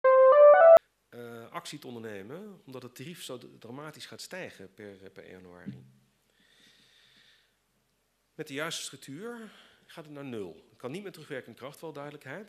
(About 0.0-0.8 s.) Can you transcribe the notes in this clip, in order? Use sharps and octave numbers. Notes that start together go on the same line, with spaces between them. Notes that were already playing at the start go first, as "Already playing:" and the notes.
C5
D5
F#5
E5